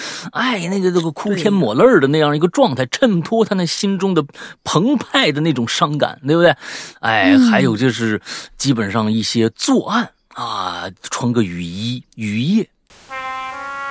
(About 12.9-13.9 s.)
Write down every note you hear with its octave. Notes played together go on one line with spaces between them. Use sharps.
C4
C#4